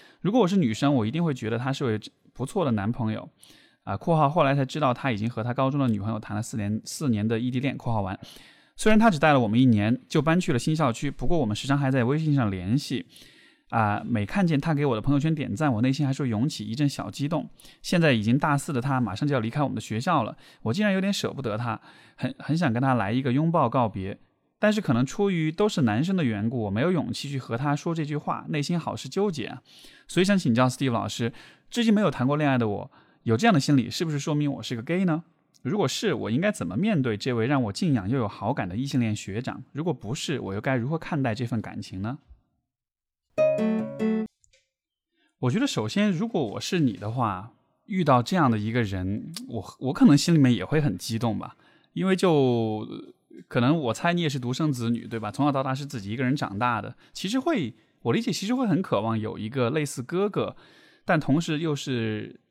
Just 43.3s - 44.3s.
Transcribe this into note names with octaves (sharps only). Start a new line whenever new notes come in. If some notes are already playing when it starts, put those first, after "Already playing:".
C#3 D#5
F#3 A3
C#3
F#3 A3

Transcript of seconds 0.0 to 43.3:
如果我是女生，我一定会觉得他是位不错的男朋友。啊，括号后来才知道他已经和他高中的女朋友谈了四年四年的异地恋。括号完，虽然他只带了我们一年就搬去了新校区，不过我们时常还在微信上联系。啊，每看见他给我的朋友圈点赞，我内心还是涌起一阵小激动。现在已经大四的他，马上就要离开我们的学校了，我竟然有点舍不得他，很很想跟他来一个拥抱告别。但是可能出于都是男生的缘故，我没有勇气去和他说这句话，内心好是纠结啊。所以想请教 Steve 老师，至今没有谈过恋爱的我。有这样的心理，是不是说明我是个 gay 呢？如果是，我应该怎么面对这位让我敬仰又有好感的异性恋学长？如果不是，我又该如何看待这份感情呢？